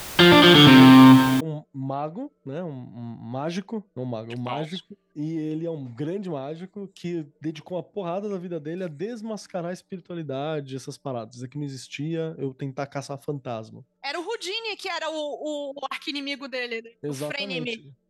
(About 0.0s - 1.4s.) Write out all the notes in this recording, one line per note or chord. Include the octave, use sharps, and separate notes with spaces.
F3
D4
F3
D3
C3